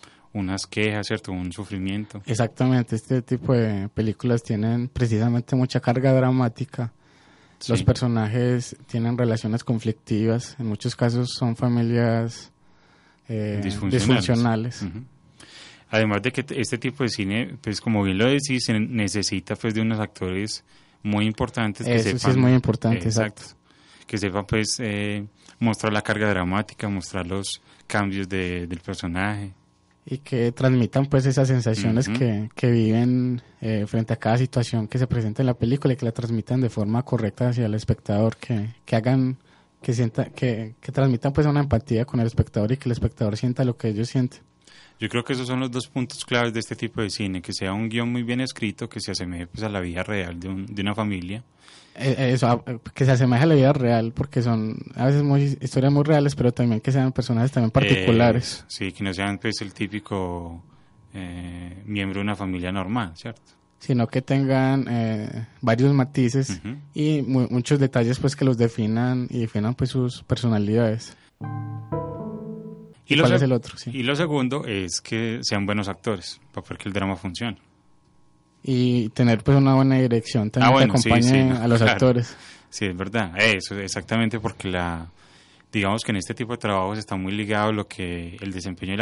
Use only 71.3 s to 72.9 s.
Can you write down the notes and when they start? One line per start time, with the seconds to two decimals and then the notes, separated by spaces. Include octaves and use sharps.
71.41 A2 D3 G5 C6
71.92 D2 G#2 D3 E4 A#4 B4
72.20 E3 G#3 A3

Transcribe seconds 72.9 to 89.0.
¿Y, cuál es el otro? Y lo segundo es que sean buenos actores, para que el drama funcione. Y tener pues una buena dirección también ah, que acompañe a los actores. Sí, es verdad. Eso, exactamente porque la digamos que en este tipo de trabajos está muy ligado lo que el desempeño del